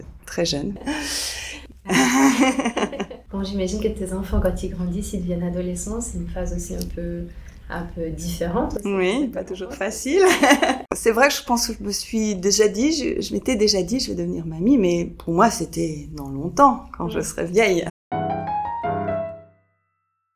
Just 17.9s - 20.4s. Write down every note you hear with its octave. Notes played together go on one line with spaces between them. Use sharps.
G2 E3 G#3 F#5
G5
G#5
A#5
G2 E3 G#3 F5
E5